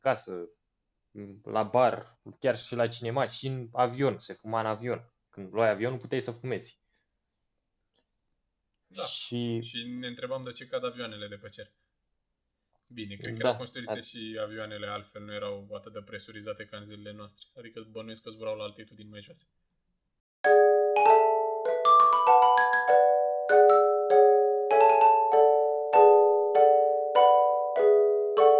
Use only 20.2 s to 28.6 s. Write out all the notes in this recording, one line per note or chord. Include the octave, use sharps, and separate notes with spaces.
G#4 D5 F#5 G#6
G#5
A4 E5 A5
B4 E5
D6
C#6
B5
B4 F#5 A5
B5
G#6
G#6
B4 D5 F#5
G#4 D5 F#5 F#6
E6
G#4 C#5 F#5
A4 C#5 E5 G#5
A5
G#5
A5
A4 D5 F#5
G#4 B4 D5 F#5 A5
A4 D5 F#5
B4 D5 F#5 B5
G#4 B4 E5
A4 D5 F#5 C#6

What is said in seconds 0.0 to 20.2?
casă, la bar, chiar și la cinema, și în avion, se fuma în avion. Când luai avionul puteai să fumezi. Da. Și... și ne întrebam de ce cad avioanele de pe cer. Bine, cred că da. erau construite da. și avioanele altfel nu erau atât de presurizate ca în zilele noastre. Adică bănuiesc că zburau la altitudini mai joase.